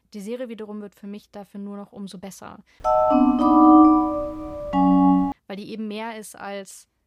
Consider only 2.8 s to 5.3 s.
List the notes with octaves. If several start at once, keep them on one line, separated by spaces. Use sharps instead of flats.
D#5 F#5 A5 E6
B3 C4 D4
D#4 D5 F#5 B5 D6
D5
F#3 C#4 G#5